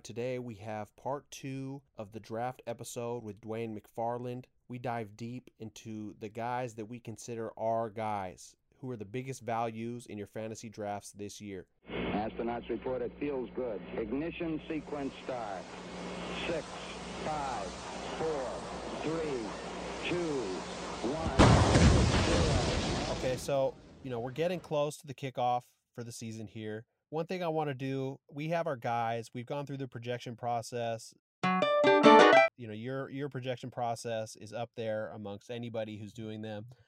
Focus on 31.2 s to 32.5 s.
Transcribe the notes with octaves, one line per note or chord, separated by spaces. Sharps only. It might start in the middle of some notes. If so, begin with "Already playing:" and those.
F#3
D5
D4 G4
A3 A#3 D4 A4 D5
D#4 F#4 G#4 A#4 B4 D5
E5 G5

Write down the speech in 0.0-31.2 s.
Today we have part two of the draft episode with Dwain McFarland. We dive deep into the guys that we consider our guys, who are the biggest values in your fantasy drafts this year. Astronauts report it feels good. Ignition sequence start. Six, five, four, three, two, one, zero. Okay, so, you know, we're getting close to the kickoff for the season here one thing I want to do, we have our guys. We've gone through the projection process.